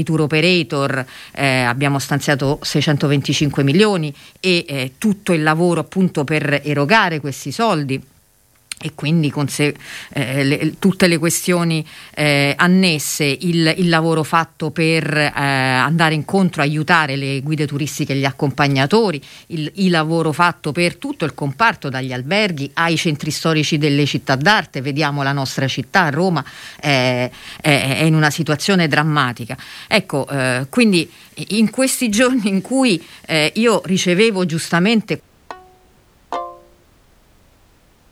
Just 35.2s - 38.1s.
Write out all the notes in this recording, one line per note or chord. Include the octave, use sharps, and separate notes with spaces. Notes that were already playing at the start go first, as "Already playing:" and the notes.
F#4
F4 C5 D5